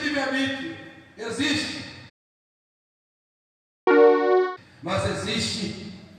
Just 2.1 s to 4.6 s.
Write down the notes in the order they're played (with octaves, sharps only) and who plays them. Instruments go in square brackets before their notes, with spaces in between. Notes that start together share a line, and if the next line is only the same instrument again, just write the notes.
[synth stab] D4 A#4 [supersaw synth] F#4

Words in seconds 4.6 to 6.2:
mas existe